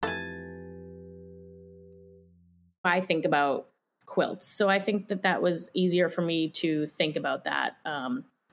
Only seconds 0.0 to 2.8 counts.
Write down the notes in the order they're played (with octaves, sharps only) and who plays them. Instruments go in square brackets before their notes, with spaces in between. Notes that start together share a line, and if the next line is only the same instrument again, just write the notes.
[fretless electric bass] F2 [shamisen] E3 A3 [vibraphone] G4 B4 [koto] G#5 A5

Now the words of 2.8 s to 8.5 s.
I think about quilts. So I think that that was easier for me to think about that. Um,